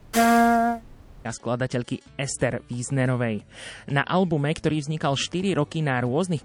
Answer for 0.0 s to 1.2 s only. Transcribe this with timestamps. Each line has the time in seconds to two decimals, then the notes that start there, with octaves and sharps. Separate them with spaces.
0.15 A#3